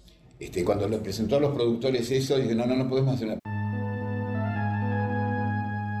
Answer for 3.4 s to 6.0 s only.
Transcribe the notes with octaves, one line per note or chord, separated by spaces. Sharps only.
G#2 A5
B3
G#2
G#2
E5
F5
G#2 G#5
A5
B3
G#5
G#2 G#5
G#2
G#2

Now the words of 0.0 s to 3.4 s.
Este, cuando le presentó a los productores eso, dije, no, no, no podemos hacer una